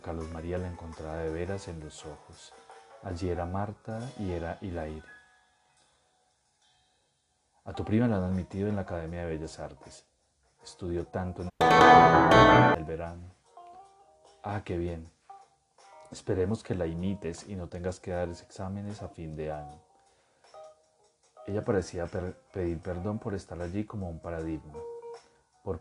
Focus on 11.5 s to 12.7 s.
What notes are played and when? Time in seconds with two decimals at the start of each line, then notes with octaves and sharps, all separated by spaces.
11.61 E2 B3
11.71 A3
11.78 C3 E3 B3
11.96 E2
12.14 C3 E3
12.31 B1 A3
12.49 B2 A3 D4